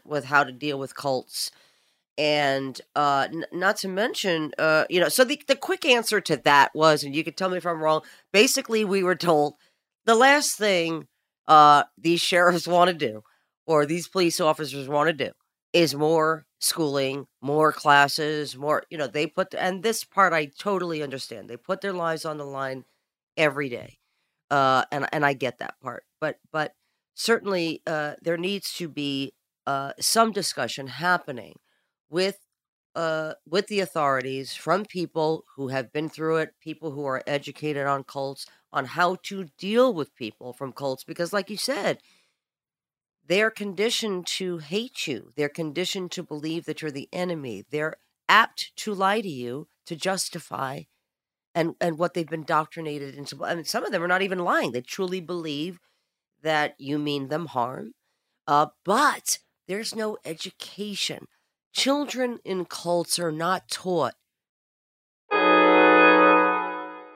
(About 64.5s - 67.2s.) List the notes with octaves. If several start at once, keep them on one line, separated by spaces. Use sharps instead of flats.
F#3 D#4 G#4 A4 B4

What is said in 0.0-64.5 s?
with how to deal with cults? And uh, n- not to mention, uh, you know, so the, the quick answer to that was, and you can tell me if I'm wrong. Basically, we were told the last thing uh, these sheriffs want to do, or these police officers want to do, is more schooling, more classes, more. You know, they put and this part I totally understand. They put their lives on the line every day, uh, and and I get that part. But but certainly uh, there needs to be uh, some discussion happening with uh, with the authorities from people who have been through it, people who are educated on cults, on how to deal with people from cults. Because, like you said, they're conditioned to hate you. They're conditioned to believe that you're the enemy. They're apt to lie to you to justify and and what they've been indoctrinated into. I mean, some of them are not even lying. They truly believe that you mean them harm. Uh, but there's no education. Children in cults are not taught